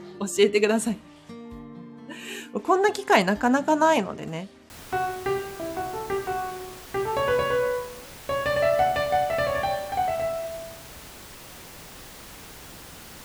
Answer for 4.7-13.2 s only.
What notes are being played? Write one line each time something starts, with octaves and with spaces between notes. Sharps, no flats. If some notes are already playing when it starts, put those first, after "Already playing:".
F#4
G4
E4
F#4
A4
G4
F#4
G4
A4
C#5
B4
C#5
B4
C#5
D5
D5
E5
F#5
D5
F#5
E5
D5
C#5
D5
G5
G5
F#5
E5
E5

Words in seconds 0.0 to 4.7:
教えてください。こんな機会なかなかないのでね、